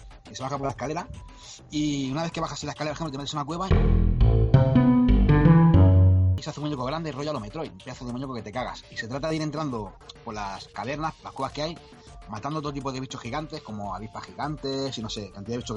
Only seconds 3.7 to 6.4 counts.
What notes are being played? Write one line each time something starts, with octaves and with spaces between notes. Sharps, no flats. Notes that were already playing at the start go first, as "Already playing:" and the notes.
E1
A1
C3
B3
G1
D3
E3
F#2